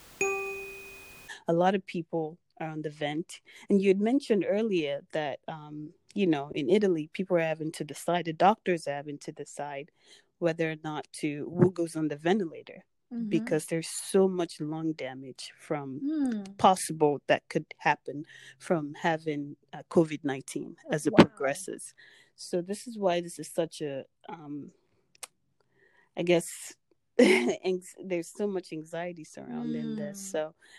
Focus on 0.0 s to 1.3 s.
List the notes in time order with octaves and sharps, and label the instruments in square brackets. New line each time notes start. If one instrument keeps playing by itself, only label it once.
[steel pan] G4 [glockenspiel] D#7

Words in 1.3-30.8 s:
a lot of people are on the vent and you had mentioned earlier that um, you know in italy people are having to decide the doctors are having to decide whether or not to who goes on the ventilator mm-hmm. because there's so much lung damage from mm. possible that could happen from having uh, covid-19 as it wow. progresses so this is why this is such a um, I guess there's so much anxiety surrounding mm. this. So